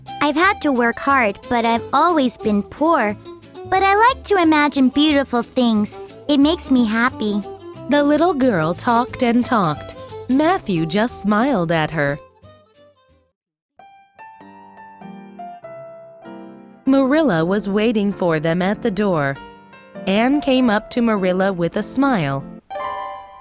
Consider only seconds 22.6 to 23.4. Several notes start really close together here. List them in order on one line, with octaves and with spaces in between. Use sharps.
G5 D5 C6 B5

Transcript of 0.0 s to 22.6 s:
I've had to work hard, but I've always been poor. But I like to imagine beautiful things. It makes me happy. The little girl talked and talked. Matthew just smiled at her. Marilla was waiting for them at the door. Anne came up to Marilla with a smile,